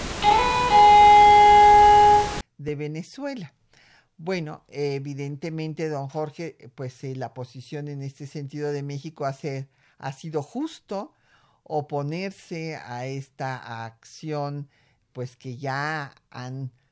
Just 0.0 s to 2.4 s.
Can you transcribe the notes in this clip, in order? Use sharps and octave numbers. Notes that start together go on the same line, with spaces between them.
G#4
A4
B4
G#4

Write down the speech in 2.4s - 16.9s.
de Venezuela. Bueno, evidentemente, don Jorge, pues eh, la posición en este sentido de México ha, ha sido justo oponerse a esta acción, pues que ya han